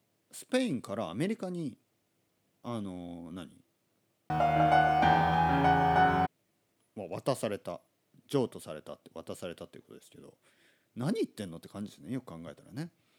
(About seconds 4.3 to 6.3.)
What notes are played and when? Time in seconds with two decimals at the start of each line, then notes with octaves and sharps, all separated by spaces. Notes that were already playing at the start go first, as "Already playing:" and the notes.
Already playing: D#2 F#5
4.40 F5
4.56 D#3 F5
4.72 F#5
5.02 E2 G5
5.33 G#5
5.49 C#3
5.64 F#5
5.96 F#2 F#5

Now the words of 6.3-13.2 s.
もう渡された譲渡されたって渡されたっていうことですけど何言ってんのって感じですねよく考えたらね。